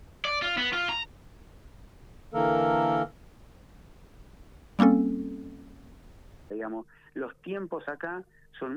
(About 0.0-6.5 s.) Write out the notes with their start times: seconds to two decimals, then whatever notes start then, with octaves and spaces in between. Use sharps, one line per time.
0.25 D5
0.42 F4
0.57 B3
0.73 F4
0.89 A#5
2.34 D3 E3 A#3 A4 A#4
4.79 G3 A#3 C4 C#4 A4